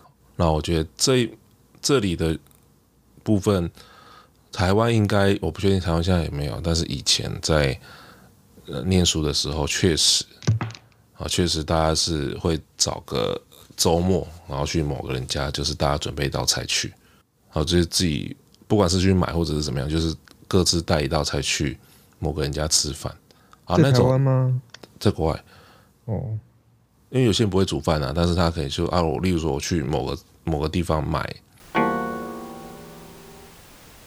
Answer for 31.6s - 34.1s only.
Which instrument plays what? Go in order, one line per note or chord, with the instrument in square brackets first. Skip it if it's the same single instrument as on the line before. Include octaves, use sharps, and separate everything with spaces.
[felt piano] E2 G3 A#3 [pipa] F3 F#4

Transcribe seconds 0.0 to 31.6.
那我觉得这。这里的部分，台湾应该我不确定台湾现在有没有，但是以前在呃念书的时候，确实啊，确实大家是会找个周末，然后去某个人家，就是大家准备一道菜去，好，就是自己不管是去买或者是怎么样，就是各自带一道菜去某个人家吃饭啊。那台湾吗？在国外哦，因为有些人不会煮饭啊，但是他可以就啊，我例如说我去某个某个地方买。